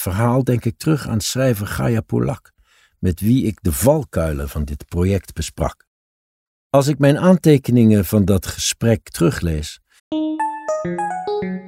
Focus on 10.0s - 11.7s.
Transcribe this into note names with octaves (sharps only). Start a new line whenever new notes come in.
D#4
A5
D#5
F3
G#5
F#5
G#4
F#3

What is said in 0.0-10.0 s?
verhaal, denk ik terug aan schrijver Gaia Polak, met wie ik de valkuilen van dit project besprak. Als ik mijn aantekeningen van dat gesprek teruglees,